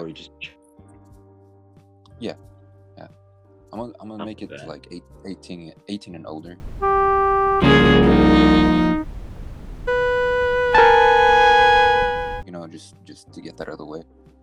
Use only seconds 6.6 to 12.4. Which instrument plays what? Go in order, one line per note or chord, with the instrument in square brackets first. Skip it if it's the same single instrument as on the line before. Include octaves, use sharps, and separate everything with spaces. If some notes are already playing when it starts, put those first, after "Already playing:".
[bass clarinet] G4
[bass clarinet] C2 [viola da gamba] C#3 G#4 [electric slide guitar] F3 A#3
[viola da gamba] D#4
[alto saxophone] B4
[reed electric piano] A#4 A5 [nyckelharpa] G#5